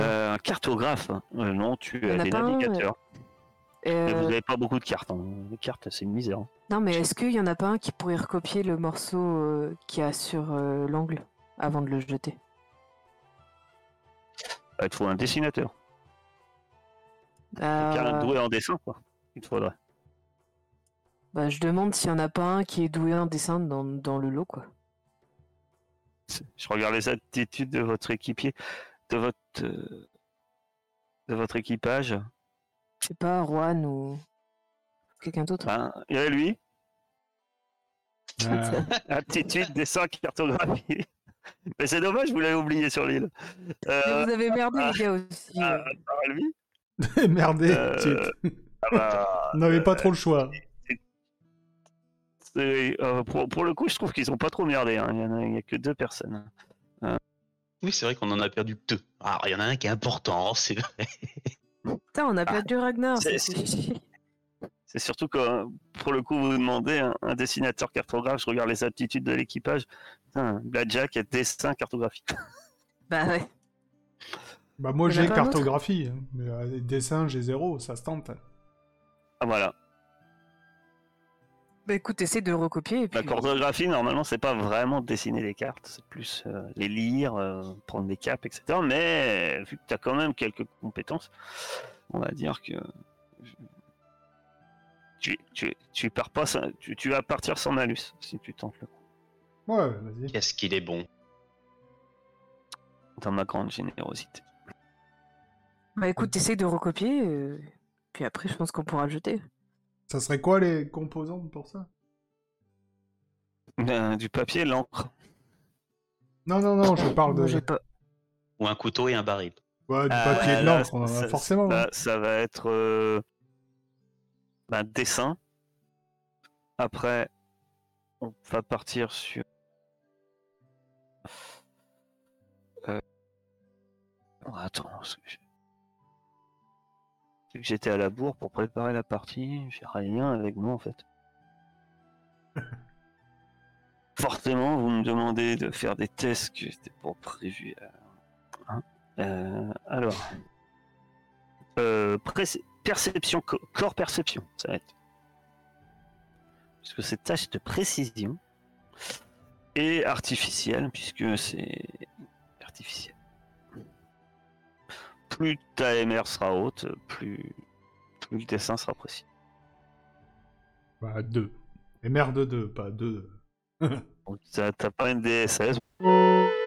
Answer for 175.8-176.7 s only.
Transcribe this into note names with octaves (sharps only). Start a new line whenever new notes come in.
F#3 A4 B4 A#5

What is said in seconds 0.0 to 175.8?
Euh, un cartographe hein. Euh, Non, tu as a des un, navigateurs. Euh, Mais vous n'avez pas beaucoup de cartes. hein. Les cartes, c'est une misère. hein. Non, mais est-ce qu'il y en a pas un qui pourrait recopier le morceau euh, qu'il y a sur euh, l'angle avant de le jeter? Bah, il te faut un dessinateur. Euh, doué en dessin, quoi. Il te faudrait. bah, Je demande s'il y en a pas un qui est doué en dessin dans, dans le lot, quoi. Je regarde les attitudes de votre équipier, de votre, euh, de votre équipage. Je sais pas, Juan ou quelqu'un d'autre. Il y a lui, Euh, attitude, dessin, cartographie. Mais c'est dommage, vous l'avez oublié sur l'île. Euh, vous avez merdé, ah, les gars, aussi. ah, euh. à part lui, Merdé, Euh, tu- ah bah, n'avait pas trop le choix. euh, pour, pour le coup, je trouve qu'ils ont pas trop merdé. hein. Il y en a, il y a que deux personnes. Oui, c'est vrai qu'on en a perdu que deux. Alors, il y en a un qui est important, c'est vrai. Putain, on a perdu Ragnar. c'est- surtout que, pour le coup, vous demandez un, un dessinateur cartographe, je regarde les aptitudes de l'équipage. Putain, Blackjack est dessin cartographie. Bah ouais. Bah moi j'ai cartographie, hein. mais euh, dessin j'ai zéro, ça se tente. Ah, voilà. Bah écoute, essaie de recopier. Et puis... La cartographie, normalement, c'est pas vraiment dessiner les cartes, c'est plus euh, les lire, euh, prendre des caps, etc. Mais vu que tu as quand même quelques compétences, on va dire que tu, tu, tu pars pas, sans- tu, tu vas partir sans malus si tu tentes le coup, Ouais, vas-y. Qu'est-ce qu'il est bon. dans ma grande générosité. Bah écoute, essaie de recopier. euh, Puis après, je pense qu'on pourra le jeter. Ça serait quoi les composantes pour ça? Ben, du papier, l'encre. Non, non, non, je parle de... Ou un couteau et un baril. Ouais, du Ah, papier ouais, de l'encre, ça- forcément. hein. Ça, ça va être euh, ben, dessin. Après, on va partir sur. Euh... oh, attends, Vu que j'étais à la bourre pour préparer la partie, j'ai rien avec moi en fait. Forcément, vous me demandez de faire des tests que c'était pas prévu. hein. Euh, alors, euh, perception, co- corps perception, ça va être. Puisque c'est tâche de précision et artificielle, puisque c'est artificiel. Plus ta MR sera haute, plus, plus le dessin sera précis. Bah, deux. Et merde de deux, pas deux. Donc, t'as t'as pas une DSS,